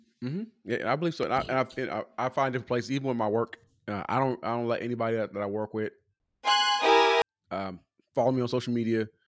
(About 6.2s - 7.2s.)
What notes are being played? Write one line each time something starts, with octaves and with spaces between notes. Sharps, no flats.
G#5 C6 F#6
E4 G4 A#4 G#5 D#6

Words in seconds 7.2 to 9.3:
um, follow me on social media,